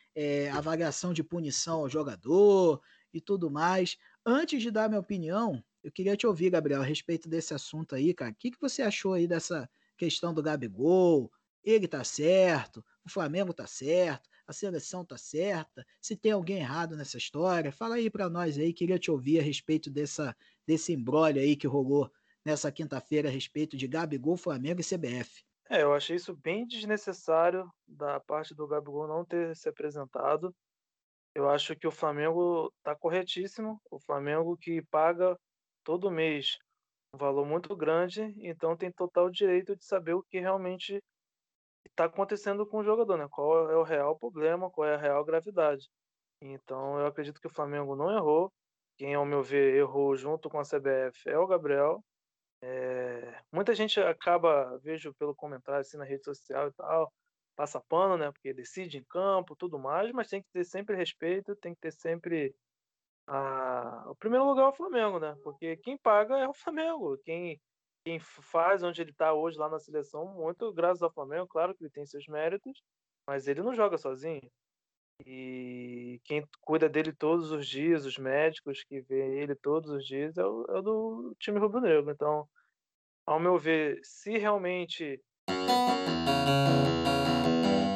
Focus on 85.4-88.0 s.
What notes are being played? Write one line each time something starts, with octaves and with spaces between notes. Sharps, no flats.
F#2
B3
F#2
E2
C#3
C#3
E2
E2
C#3
E2
E2
G2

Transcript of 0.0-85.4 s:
é, avaliação de punição ao jogador e tudo mais. Antes de dar minha opinião, eu queria te ouvir, Gabriel, a respeito desse assunto aí, cara. O que, que você achou aí dessa questão do Gabigol? Ele tá certo, o Flamengo tá certo, a seleção tá certa. Se tem alguém errado nessa história, fala aí para nós aí. Queria te ouvir a respeito dessa, desse embrólio aí que rolou nessa quinta-feira a respeito de Gabigol, Flamengo e CBF. É, eu achei isso bem desnecessário da parte do Gabigol não ter se apresentado. Eu acho que o Flamengo está corretíssimo. O Flamengo que paga todo mês um valor muito grande, então tem total direito de saber o que realmente está acontecendo com o jogador, né? Qual é o real problema, qual é a real gravidade. Então eu acredito que o Flamengo não errou. Quem, ao meu ver, errou junto com a CBF é o Gabriel. É... Muita gente acaba, vejo pelo comentário assim na rede social e tal, passa pano, né? Porque decide em campo, tudo mais, mas tem que ter sempre respeito, tem que ter sempre a, o primeiro lugar é o Flamengo, né? Porque quem paga é o Flamengo. Quem, quem faz onde ele está hoje lá na seleção, muito graças ao Flamengo, claro que ele tem seus méritos, mas ele não joga sozinho. E quem cuida dele todos os dias, os médicos que vê ele todos os dias, é o, é o do time rubro-negro. Então, ao meu ver, se realmente